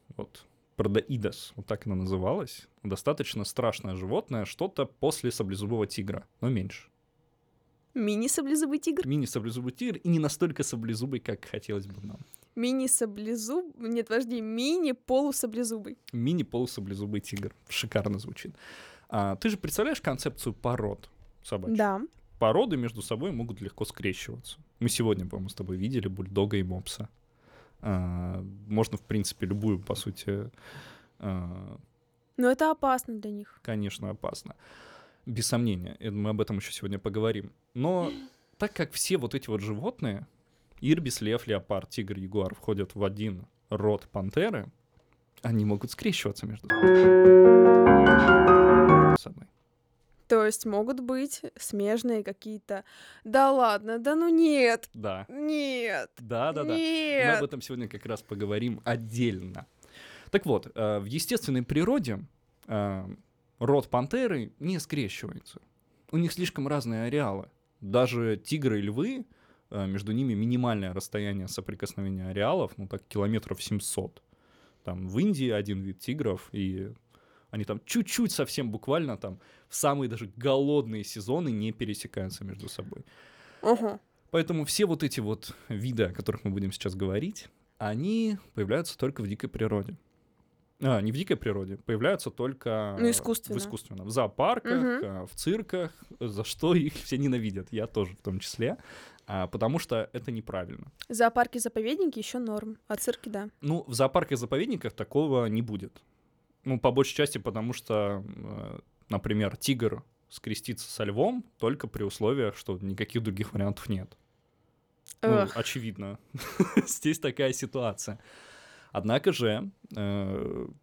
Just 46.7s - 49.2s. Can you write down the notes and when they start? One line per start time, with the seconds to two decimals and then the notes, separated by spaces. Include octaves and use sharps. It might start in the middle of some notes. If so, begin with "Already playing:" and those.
Already playing: G#6
46.83 F#3
47.03 F#3
47.24 F#3
47.45 A#3
47.65 A#3
47.86 C#2
48.06 D#2 F#6
48.27 F#3 F6
48.48 F#3 D#6
48.68 D#2
48.89 D#3 C#6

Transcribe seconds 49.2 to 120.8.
собой. То есть могут быть смежные какие-то... Да ладно, да ну нет, Да, нет, да, да, да. Мы нет. об этом сегодня как раз поговорим отдельно. Так вот, э, в естественной природе э, род пантеры не скрещивается. У них слишком разные ареалы. Даже тигры и львы, э, между ними минимальное расстояние соприкосновения ареалов, ну так, километров 700. Там в Индии один вид тигров, и они там чуть-чуть совсем буквально там в самые даже голодные сезоны не пересекаются между собой. Ага. Поэтому все вот эти вот виды, о которых мы будем сейчас говорить, они появляются только в дикой природе. А, не в дикой природе, появляются только Ну, искусственно. в искусственном. В зоопарках, Мгм. а, в цирках, за что их все ненавидят, я тоже в том числе, а, потому что это неправильно. Зоопарки, заповедники еще норм, а цирки да. Ну, в зоопарках и заповедниках такого не будет. Ну, по большей части, потому что, э, например, тигр скрестится со львом только при условиях, что никаких других вариантов нет. Ну, Эх. очевидно. Здесь такая ситуация. Однако же, э,